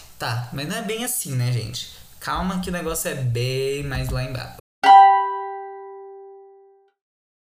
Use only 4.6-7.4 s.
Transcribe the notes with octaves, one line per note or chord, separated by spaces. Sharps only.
G4 B5